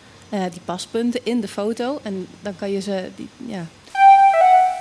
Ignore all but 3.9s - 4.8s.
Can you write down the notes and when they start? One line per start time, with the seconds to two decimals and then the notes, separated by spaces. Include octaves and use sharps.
3.95 G5
4.18 G5
4.34 E5
4.41 F#5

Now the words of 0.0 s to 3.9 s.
Eh, die paspunten in de foto. En dan kan je ze, die, ja,